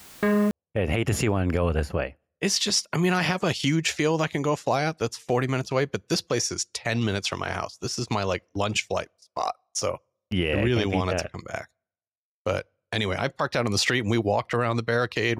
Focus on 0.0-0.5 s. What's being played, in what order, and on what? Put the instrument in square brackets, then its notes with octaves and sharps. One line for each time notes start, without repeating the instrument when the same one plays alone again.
[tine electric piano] G#3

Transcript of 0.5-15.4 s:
I'd hate to see one go this way. It's just, I mean, I have a huge field I can go fly at that's 40 minutes away, but this place is 10 minutes from my house. This is my like lunch flight spot. So Yeah, I really wanted to come back. But anyway, I parked out on the street and we walked around the barricade.